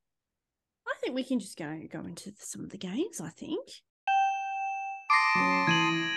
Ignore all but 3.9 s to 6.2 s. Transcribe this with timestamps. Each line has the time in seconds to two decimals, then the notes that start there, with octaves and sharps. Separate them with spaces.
4.07 G5 E7
5.10 A5 C6 D6 D#6 A#6 C7 D7
5.35 F#3 C#4
5.67 E3 G#6 D#7 F#7